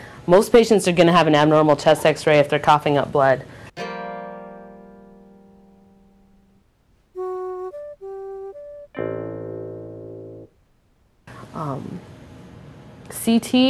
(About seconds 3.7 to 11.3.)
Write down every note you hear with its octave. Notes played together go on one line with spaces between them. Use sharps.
F3 G3 A#3 G4
F#4
D5
G4
D5
A1 C4 D5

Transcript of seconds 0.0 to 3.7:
Most patients are going to have an abnormal chest x-ray if they're coughing up blood.